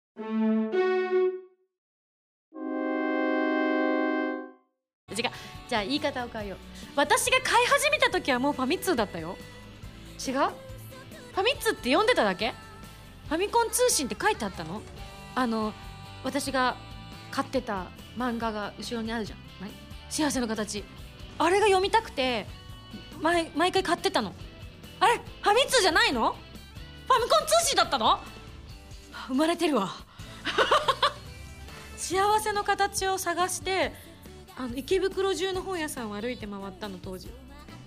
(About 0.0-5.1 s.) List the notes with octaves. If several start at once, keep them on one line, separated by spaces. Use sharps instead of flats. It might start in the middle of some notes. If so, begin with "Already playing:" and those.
A3
F#4
C4 D#4 F#4 G4 C5